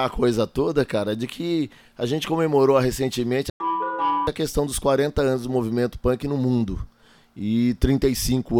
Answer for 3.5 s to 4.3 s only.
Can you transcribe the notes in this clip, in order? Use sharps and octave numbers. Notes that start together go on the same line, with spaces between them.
E4 B5 D6
A4 C5
D4 B5 D6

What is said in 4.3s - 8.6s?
a questão dos 40 anos do movimento punk no mundo. E 35